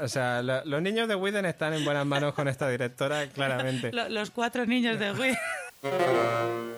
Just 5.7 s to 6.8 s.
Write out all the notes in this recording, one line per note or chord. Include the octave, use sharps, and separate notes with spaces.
C#3
F#3
F3
C3
A#2